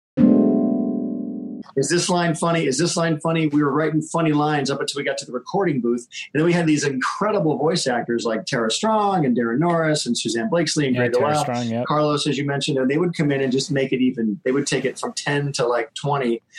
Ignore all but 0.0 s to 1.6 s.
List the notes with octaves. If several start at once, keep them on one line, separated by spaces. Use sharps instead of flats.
F#3 G#3 A3 B3 D4 C5